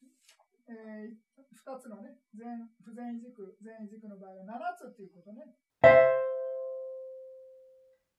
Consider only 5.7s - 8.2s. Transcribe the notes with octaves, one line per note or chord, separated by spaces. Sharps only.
C5 E5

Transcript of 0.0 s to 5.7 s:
えー、2つのね、全不全移軸、全移軸の場合は7つっていうことね、